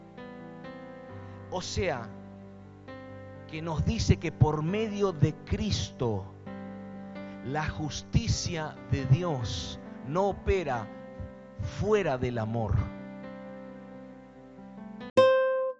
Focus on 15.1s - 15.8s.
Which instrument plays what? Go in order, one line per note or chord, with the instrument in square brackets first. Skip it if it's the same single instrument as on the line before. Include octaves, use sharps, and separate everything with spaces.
[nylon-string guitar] C5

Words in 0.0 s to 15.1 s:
O sea, que nos dice que por medio de Cristo la justicia de Dios no opera fuera del amor.